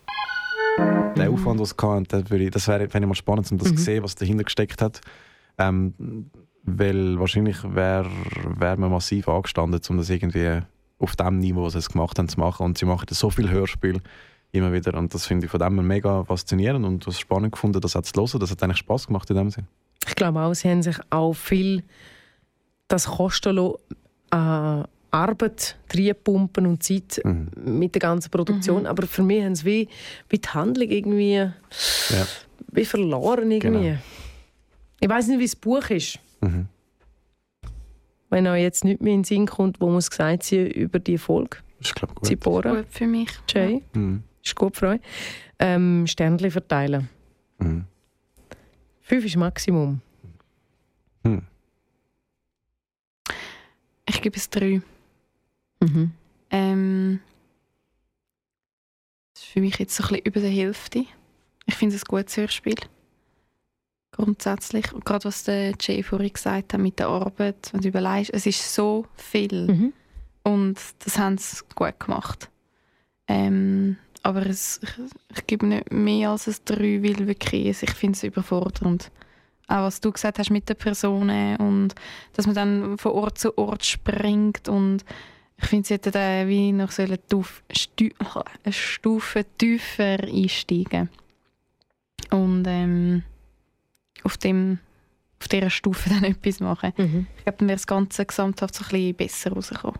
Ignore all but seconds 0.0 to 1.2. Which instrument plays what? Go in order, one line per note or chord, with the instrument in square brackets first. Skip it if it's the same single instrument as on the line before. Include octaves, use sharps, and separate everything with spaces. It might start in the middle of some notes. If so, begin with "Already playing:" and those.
[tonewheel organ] G#5 C6
F#6
[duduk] A4
[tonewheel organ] F3 D#4 [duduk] G#3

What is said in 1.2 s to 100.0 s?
der Aufwand, was es kann, das, würde ich, das wäre ich mal spannend, um das Mhm. zu sehen, was dahinter gesteckt hat. Ähm, weil wahrscheinlich wäre wär man massiv angestanden, um das irgendwie auf dem Niveau, was sie es gemacht haben, zu machen. Und sie machen so viel Hörspiel immer wieder. Und das finde ich von dem her mega faszinierend und was spannend gefunden, das auch zu hören. Das hat eigentlich Spaß gemacht in dem Sinn. Ich glaube auch, sie haben sich auch viel das kosten lassen, äh, Arbeit reinpumpen und Zeit Mhm. mit der ganzen Produktion. Aber für mich haben sie wie, wie die Handlung irgendwie Ja. wie verloren. Irgendwie. Genau. Ich weiß nicht, wie das Buch ist. Mhm. Wenn euch jetzt nicht mehr in den Sinn kommt, wo muss gesagt sein über die Folge. Das ist, glaube ich, gut. Zipora, Gut für mich. Jay, Mhm. ist gut für euch. Ähm, Sternchen verteilen. Mhm. Fünf ist Maximum. Mhm. Ich gebe es drei. Mhm. Ähm, das ist für mich jetzt so ein bisschen über der Hälfte. Ich finde es ein gutes Hörspiel. Grundsätzlich. Und gerade was der Jay vorhin gesagt hat mit der Arbeit, wenn du überlegst, es ist so viel. Mhm. Und das haben sie gut gemacht. Ähm, aber es, ich, ich gebe nicht mehr als ein 3, weil wirklich, ich finde es überfordernd. Auch was du gesagt hast mit den Personen und dass man dann von Ort zu Ort springt und ich finde, sie hätten da wie noch so eine, Tuf, Stu, eine Stufe tiefer einsteigen. Und ähm, auf, dem, auf dieser Stufe dann etwas machen. Mhm. Ich glaube, dann wäre das Ganze gesamthaft so ein bisschen besser rausgekommen.